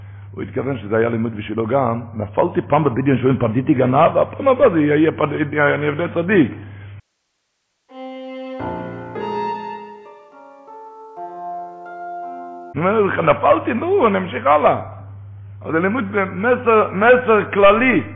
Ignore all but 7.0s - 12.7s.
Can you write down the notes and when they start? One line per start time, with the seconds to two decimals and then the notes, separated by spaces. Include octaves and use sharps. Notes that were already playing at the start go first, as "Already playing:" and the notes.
7.90 C4
8.59 A#1
9.15 G#3 G#4 A5 A#5
10.05 D5
10.32 C#4
10.67 A4
11.17 F3
11.85 F5
12.23 C4